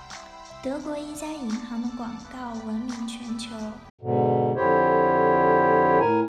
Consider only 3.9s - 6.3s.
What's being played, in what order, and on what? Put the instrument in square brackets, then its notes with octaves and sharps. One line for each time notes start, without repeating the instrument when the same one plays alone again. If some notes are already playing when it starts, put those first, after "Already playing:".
[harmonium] G#2 B2 D3
F2 D3 E4 G4 C5 C#5
A2 A#4 G#5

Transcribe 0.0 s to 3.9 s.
德国一家银行的广告闻名全球，